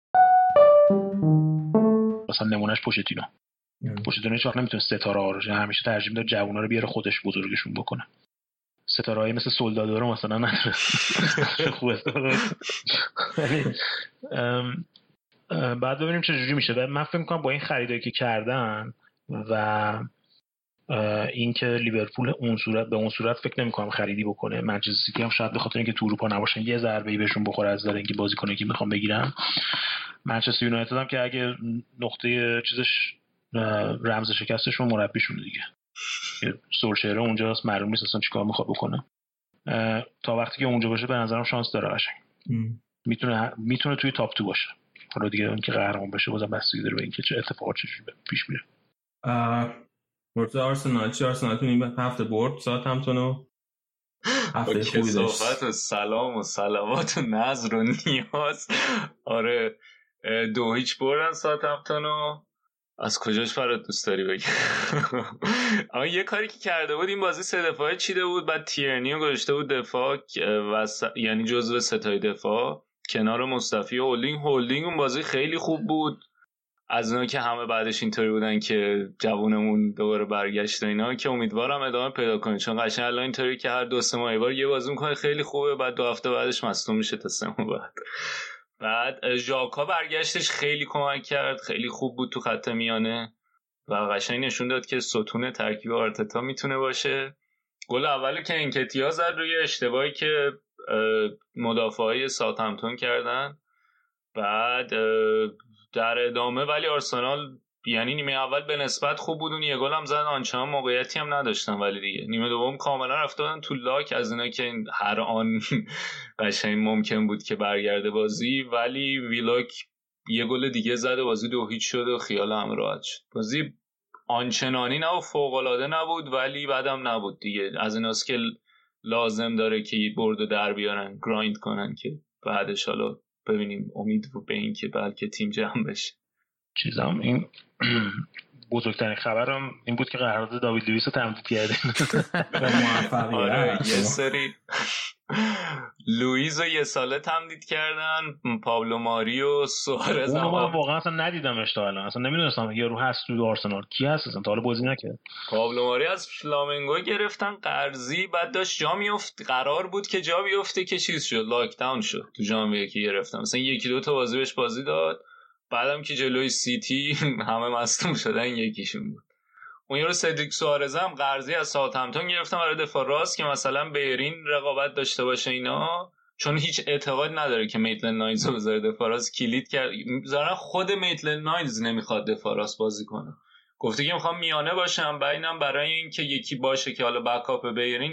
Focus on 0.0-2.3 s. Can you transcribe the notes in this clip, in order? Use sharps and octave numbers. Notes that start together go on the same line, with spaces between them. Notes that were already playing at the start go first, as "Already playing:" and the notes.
F#5
D5
G3
D#3
A3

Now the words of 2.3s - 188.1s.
مثلا نمونهش پوشتینو. پوشتینو هیچ وقت نمی‌تونه ستاره ها رو همیشه ترجیح میده جوونا رو بیاره خودش بزرگشون بکنه. ستاره های مثل سولدادو رو مثلا نداره. خوبه بعد ببینیم چه جوری میشه. من فکر می‌کنم با این خریدایی که کردن و اینکه لیورپول اون صورت به اون صورت فکر نمی‌کنم خریدی بکنه. منچستر سیتی هم شاید به خاطر اینکه تو اروپا نباشن یه ضربه ای بهشون بخوره از داره اینکه بازیکنه که می‌خوام بگیرم منچستر یونایتد هم که اگه نقطه چیزش رمز شکستشون مربیشون دیگه. سورشهره اونجاست معلوم نیست اصلا چیکار می‌خواد بکنه. تا وقتی که اونجا باشه به نظرم شانس داره قشنگ. می‌تونه می‌تونه توی تاپ تو باشه. حالا دیگه اون که قهرمان بشه بازم بستگی داره به اینکه چه اتفاقاتی پیش میره. مرتضی آرسنال. چی آرسنال؟ تو این هفته برد ساعت همتونو هفته خوبی داشت. و سلام و سلامات و نظر و نیاز. آره دو هیچ بردن ساعت همتونو از کجاش فراد دوست داری بگی اما یه کاری که کرده بود این بازی سه دفاعه چیده بود بعد تیرنی رو گذاشته بود دفاع و س... یعنی جزو ستای دفاع. کنار مصطفی و هولدینگ. هولدینگ اون بازی خیلی خوب بود. از اونا که همه بعدش اینطوری بودن که جوونمون دوباره برگشت اینا که امیدوارم ادامه پیدا کنه. چون قشنگ الان اینطوری که هر دو سه ماه بار یه بازی می‌کنه خیلی خوبه. بعد دو هفته بعدش مصدوم میشه تا سه ماه بعد. بعد ژاکا برگشتش خیلی کمک کرد خیلی خوب بود تو خط میانه و قشنگ نشون داد که ستون ترکیب آرتتا می‌تونه باشه. گل اول که انکتیا زد روی اشتباهی که مدافعای ساتمتون کردن. بعد در ادامه ولی آرسنال یعنی نیمه اول به نسبت خوب بود اون یه گل هم زدن. آنچنان موقعیتی هم نداشتن ولی دیگه. نیمه دوم کاملا رفتن تو لاک. از اینا که هر آن قشنگ ممکن بود که برگرده بازی. ولی ویلاک یه گل دیگه زده. بازی دو هیچ شد و خیال هم راحت شد. بازی آنچنانی نه فوق العاده نبود ولی بعدم نبود دیگه. از ایناست که لازم داره که برد در بیارن گرایند کنن که بعدش حالا ببینیم امید به این که بلکه تیم جمع بشه. چیزم این بزرگترین خبرم این بود که قرارداد داوید لوئیس رو تمدید کرده آره یه سری لوئیس رو یه ساله تمدید کردن پابلو ماری و سوارز اونو من واقعا اصلا ندیدمش تا الان. اصلا نمی‌دونستم یه رو هست تو آرسنال. کی هست اصلا؟ تا حالا بازی نکرد. پابلو ماری از فلامنگو گرفتن قرضی بعد داشت جا میفت قرار بود که جا بیفته که چیز شد lockdown شد. تو ژانویه که گرفتن. مثلا یکی دو تا بازی بهش بازی داد. بعدم که جلوی سیتی همه مصدوم شدن یکیشون بود. اون یارو سدریک سوارز هم قرضی از ساوثهمپتون گرفتم برای دفاع راست که مثلا بیرین رقابت داشته باشه اینا چون هیچ اعتقاد نداره که میتلن ناینز رو بذاره دفاع راست. کلید کرد. ظاهرا خود میتلن ناینز نمی‌خواد دفاع راست بازی کنه. گفته که می‌خوام میانه باشم و اینم برای اینکه یکی باشه که حالا بکاپ بیرین